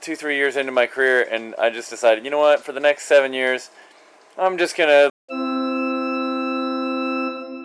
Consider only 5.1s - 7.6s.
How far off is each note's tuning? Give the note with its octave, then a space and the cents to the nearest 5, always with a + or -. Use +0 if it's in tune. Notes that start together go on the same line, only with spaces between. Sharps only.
C4 +0 E4 +35 E6 +0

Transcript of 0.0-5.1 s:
two three years into my career, and I just decided, you know what? For the next seven years, I'm just gonna